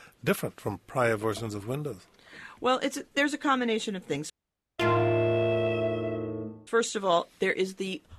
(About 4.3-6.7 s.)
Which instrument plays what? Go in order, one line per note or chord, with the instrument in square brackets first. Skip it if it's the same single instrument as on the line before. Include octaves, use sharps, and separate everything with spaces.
[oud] E2 A2 D#3 [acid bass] F4 [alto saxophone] E5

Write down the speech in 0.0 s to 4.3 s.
different from prior versions of Windows? Well, it's there's a combination of things.